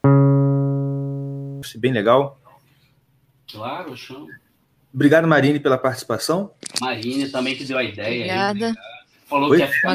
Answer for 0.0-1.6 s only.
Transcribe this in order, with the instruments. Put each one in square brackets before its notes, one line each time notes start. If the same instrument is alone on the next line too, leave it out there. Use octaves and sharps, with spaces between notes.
[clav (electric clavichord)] C#3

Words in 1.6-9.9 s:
foi bem legal. Claro, chamo. Obrigado, Marine, pela participação. Marine também que deu a ideia. Obrigada. Aí. Falou Oi? que é Uma